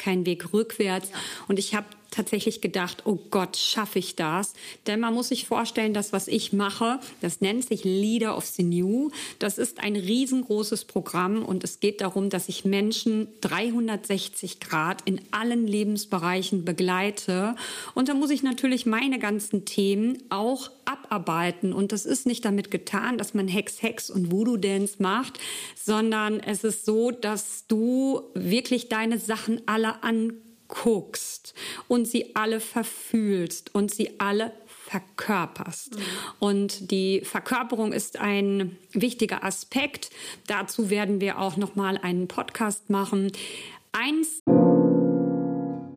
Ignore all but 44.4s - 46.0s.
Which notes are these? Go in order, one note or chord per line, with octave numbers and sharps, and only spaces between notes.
C#3 F3 A#3 B3 D4